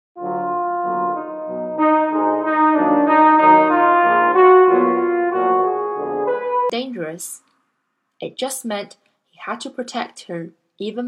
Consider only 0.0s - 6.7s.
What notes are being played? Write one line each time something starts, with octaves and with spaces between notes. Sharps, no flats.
D2 D3 F#3 F4
D#2 D3 F#3 B3
D#4
B1 B2 F#3
D#4
D2 D3 G#3 D#4
D#4
F2 D#3 F#3 A#3 D4
D#4
D#2 D#3 F#3 D#4
F4
A#1 G#2 F3 A#3
F#4
A#1 A#2 F#3 B3 F4
B1 A#2 F3 F#4
G#4
F2 D3 G#3 B3
B4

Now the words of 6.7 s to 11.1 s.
dangerous. It just meant he had to protect her even